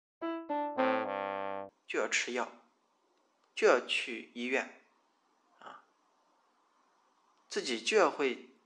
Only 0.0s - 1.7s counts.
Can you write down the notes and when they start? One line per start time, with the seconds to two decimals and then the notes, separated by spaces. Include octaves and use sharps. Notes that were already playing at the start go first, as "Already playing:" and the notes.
0.22 E4
0.49 D4
0.77 A2 C4
1.05 G2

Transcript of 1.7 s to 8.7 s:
就要吃药，就要去医院，啊，自己就要会